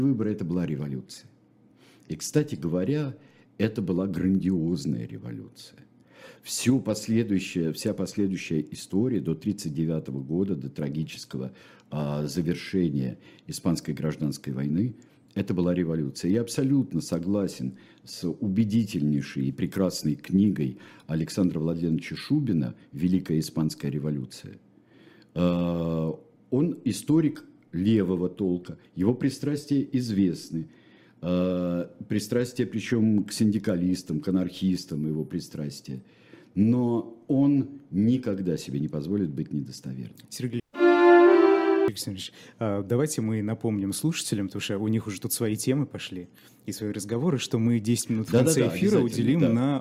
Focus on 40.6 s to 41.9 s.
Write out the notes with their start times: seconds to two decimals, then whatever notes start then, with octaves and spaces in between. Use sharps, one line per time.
40.76 D4 F4
41.28 E4 G4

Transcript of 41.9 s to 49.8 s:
Александрович, а, давайте мы напомним слушателям, потому что у них уже тут свои темы пошли и свои разговоры, что мы 10 минут в конце да, да, эфира уделим да. на